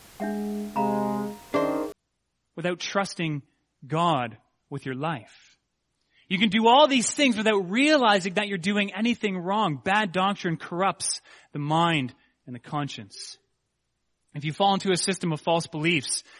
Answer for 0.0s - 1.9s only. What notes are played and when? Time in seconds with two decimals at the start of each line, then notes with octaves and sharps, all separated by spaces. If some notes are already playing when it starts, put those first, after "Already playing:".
0.20 G#3 D4 E5 F#5
0.76 C3 G#3 F5 A#5 B5
1.54 D#3 C#4 D4 G#4 C5 D5 E5